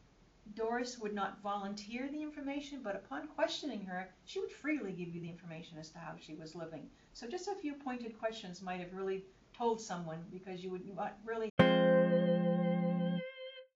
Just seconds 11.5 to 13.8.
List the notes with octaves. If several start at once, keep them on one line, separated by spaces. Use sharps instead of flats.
F3 G#3 C4 C5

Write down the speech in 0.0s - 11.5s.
Doris would not volunteer the information, but upon questioning her, she would freely give you the information as to how she was living. So just a few pointed questions might have really told someone because you would really